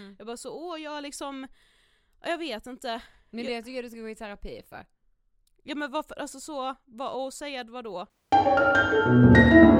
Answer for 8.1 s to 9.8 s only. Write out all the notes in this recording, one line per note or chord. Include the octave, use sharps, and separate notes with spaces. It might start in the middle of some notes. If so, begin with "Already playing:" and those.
G5
C#5
F6
G6
A4
B2
D#1
A#6
E4
D2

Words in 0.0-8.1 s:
Jag bara så, åh jag liksom, jag vet inte. Men det tycker jag du ska gå i terapi för. Ja men varför, alltså så, vad, och säga vad då?